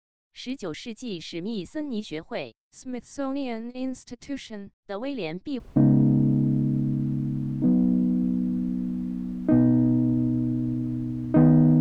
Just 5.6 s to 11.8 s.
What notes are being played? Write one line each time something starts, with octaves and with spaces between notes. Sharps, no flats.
C#3 G#3 B3 D#4
F#3 B3 D#4
B2 B3 D#4
D#3 B3 D#4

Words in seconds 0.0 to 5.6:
十九世纪史密森尼学会 Smithsonian Institution 的威廉 ·B.